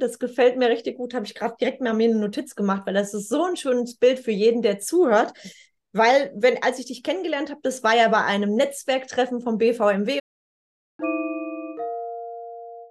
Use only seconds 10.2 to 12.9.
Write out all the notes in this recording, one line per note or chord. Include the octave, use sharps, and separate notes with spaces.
D#4 E4 C5 E5 D6 D#7
A#4 F5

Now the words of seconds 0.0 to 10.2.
Das gefällt mir richtig gut. Habe ich gerade direkt mal mir eine Notiz gemacht, weil das ist so ein schönes Bild für jeden, der zuhört. Weil, wenn, als ich dich kennengelernt habe, das war ja bei einem Netzwerktreffen vom BVMW